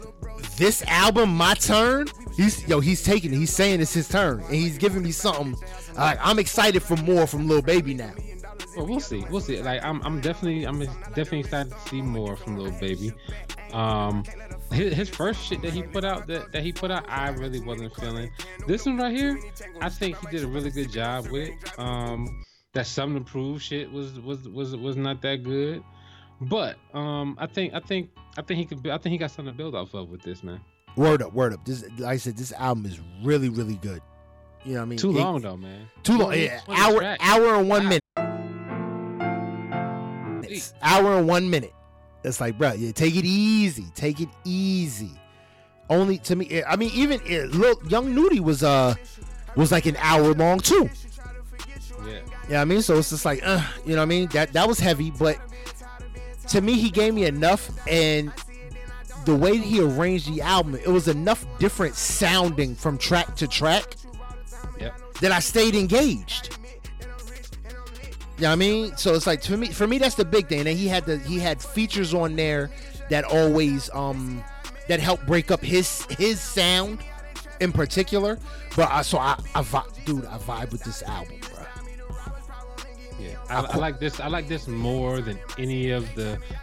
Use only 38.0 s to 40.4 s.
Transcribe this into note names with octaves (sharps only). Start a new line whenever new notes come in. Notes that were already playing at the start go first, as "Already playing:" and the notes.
A2 F3 G#3 E5
A#2 F3 A3 C4
A2 F3 A3 C4 F5
C3 F3 A3 C4 F5
A2 E3 G#3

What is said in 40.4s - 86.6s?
minute. Hour and one minute. It's like, bro, yeah, take it easy. Take it easy. Only to me, I mean, even eh, look, Young Nudy was uh was like an hour long too. Yeah. Yeah, I mean, so it's just like, uh, you know what I mean? That that was heavy, but to me, he gave me enough, and the way he arranged the album, it was enough different sounding from track to track Yep. that I stayed engaged. You know what I mean? So it's like to me for me that's the big thing. And he had the he had features on there that always um that helped break up his his sound in particular. But I so I, I vi- dude, I vibe with this album, bro. Yeah, I, I like this. I like this more than any of the